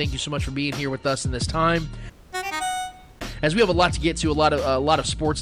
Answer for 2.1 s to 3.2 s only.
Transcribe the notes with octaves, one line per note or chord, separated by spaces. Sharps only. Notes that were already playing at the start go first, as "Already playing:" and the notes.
F#4
G4
D#4
F#5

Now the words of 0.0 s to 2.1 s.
Thank you so much for being here with us in this time.